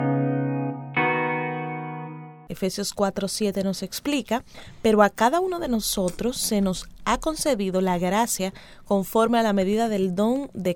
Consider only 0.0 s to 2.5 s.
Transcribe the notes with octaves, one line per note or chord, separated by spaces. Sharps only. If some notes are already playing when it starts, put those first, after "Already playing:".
Already playing: C#3 B3 D#4
D#3 B3 F#4